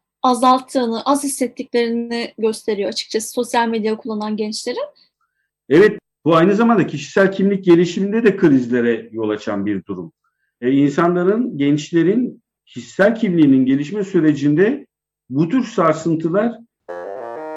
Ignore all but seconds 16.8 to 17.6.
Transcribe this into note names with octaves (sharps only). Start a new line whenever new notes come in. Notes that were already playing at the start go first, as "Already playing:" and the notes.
F2
G2
C3
A#2
D#3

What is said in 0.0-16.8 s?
azalttığını, az hissettiklerini gösteriyor açıkçası sosyal medya kullanan gençlerin. Evet, bu aynı zamanda kişisel kimlik gelişiminde de krizlere yol açan bir durum. E, insanların, gençlerin kişisel kimliğinin gelişme sürecinde bu tür sarsıntılar